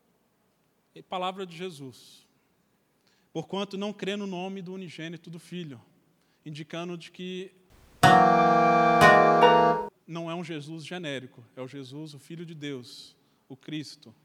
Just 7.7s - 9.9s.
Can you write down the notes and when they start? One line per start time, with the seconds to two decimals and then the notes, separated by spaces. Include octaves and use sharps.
8.03 E3 F#3 A#3 G5 D6
9.01 G#3 F#4 D5
9.42 A4 B4 A#5